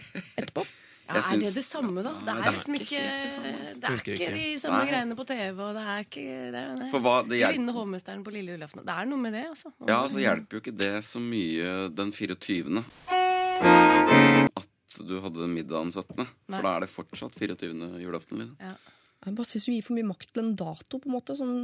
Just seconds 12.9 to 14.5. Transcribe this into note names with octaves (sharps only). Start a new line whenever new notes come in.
F#4
F2 F3 A#3 D#4
C#3 A#3 B3 D#4 A4 C5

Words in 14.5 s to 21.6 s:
at du hadde den middagen 17. Nei. For da er det fortsatt 24. julaften. Liksom. Ja. Jeg bare synes vi gir for mye makt til en dato, på en måte, som